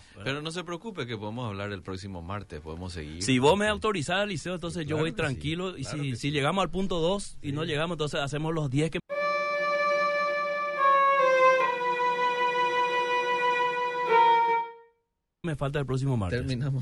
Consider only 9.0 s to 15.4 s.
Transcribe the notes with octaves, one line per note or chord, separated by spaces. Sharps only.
D5
C#5
C5
B4
A#4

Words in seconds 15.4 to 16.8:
me falta el próximo martes. Terminamos.